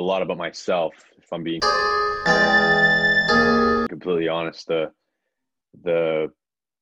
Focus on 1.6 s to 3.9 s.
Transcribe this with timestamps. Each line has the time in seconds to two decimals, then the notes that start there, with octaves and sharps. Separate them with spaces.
1.62 G#4 C5 D5
2.26 E2 G#3 G5 A6
3.28 D#2 G#4